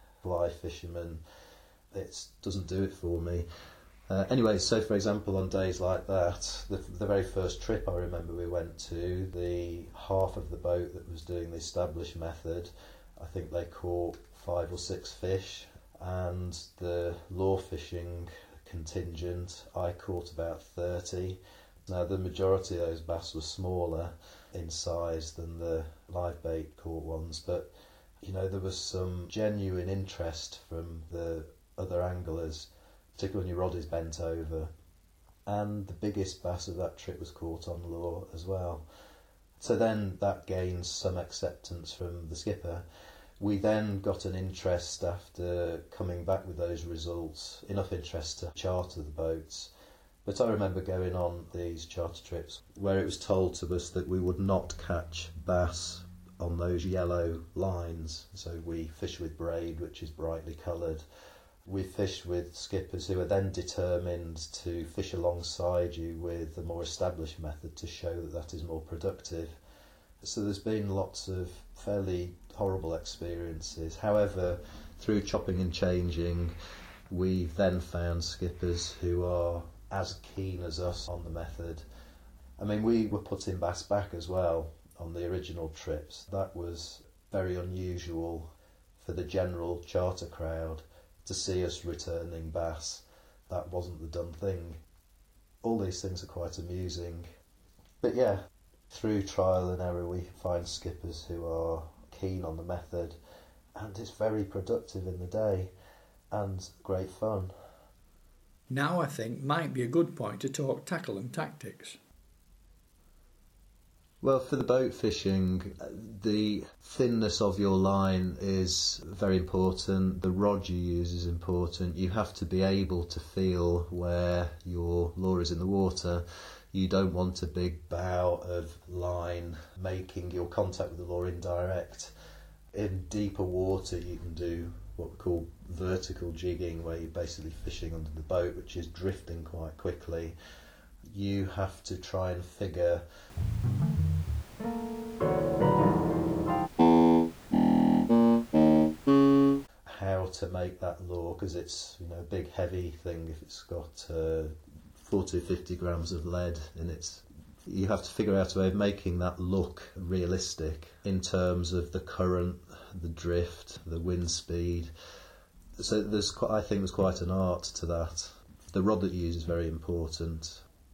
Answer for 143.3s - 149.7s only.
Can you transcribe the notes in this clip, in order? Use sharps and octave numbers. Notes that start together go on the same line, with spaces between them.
E1 A1
G2 B2
D3 E3 A3
F2 D#3
D1
A3 A#3
E1 D2 F#4 C5 C#5 E6
F#1 A#2 D3 B4 A#5
E1 C2 F2 D#4 G#5
C5
F5 G5 A5 C6 D#6 E6
E2
E1
A#2
D#2
C#3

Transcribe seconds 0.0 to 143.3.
fly fisherman, it doesn't do it for me. Uh, anyway, so for example, on days like that, the, the very first trip I remember we went to, the half of the boat that was doing the established method, I think they caught five or six fish, and the lure fishing contingent, I caught about 30. Now, the majority of those bass were smaller in size than the live bait caught ones, but you know, there was some genuine interest from the other anglers, particularly when your rod is bent over. And the biggest bass of that trip was caught on lure as well. So then that gains some acceptance from the skipper. We then got an interest after coming back with those results, enough interest to charter the boats but I remember going on these charter trips where it was told to us that we would not catch bass on those yellow lines. So we fish with braid, which is brightly coloured. We fish with skippers who are then determined to fish alongside you with a more established method to show that that is more productive. So there's been lots of fairly horrible experiences. However, through chopping and changing, we've then found skippers who are as keen as us on the method. I mean, we were putting bass back as well on the original trips. That was very unusual for the general charter crowd to see us returning bass. that wasn't the done thing. All these things are quite amusing. But yeah, through trial and error, we find skippers who are keen on the method, and it's very productive in the day and great fun. Now I think might be a good point to talk tackle and tactics. Well, for the boat fishing, uh, the thinness of your line is very important. The rod you use is important. You have to be able to feel where your lure is in the water. You don't want a big bow of line making your contact with the lure indirect. In deeper water, you can do what we call vertical jigging, where you're basically fishing under the boat, which is drifting quite quickly. You have to try and figure